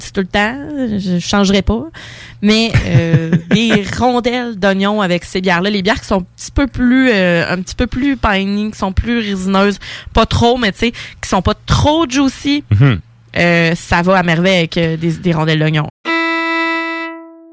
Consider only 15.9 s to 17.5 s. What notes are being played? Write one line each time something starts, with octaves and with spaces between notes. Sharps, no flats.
E4